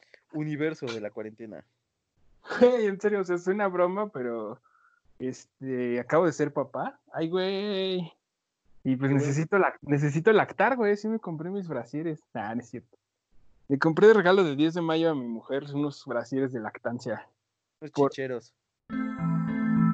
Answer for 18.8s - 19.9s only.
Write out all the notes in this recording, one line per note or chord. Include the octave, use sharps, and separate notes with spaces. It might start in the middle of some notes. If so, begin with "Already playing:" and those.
A3 C4
E3
A3 C4
E3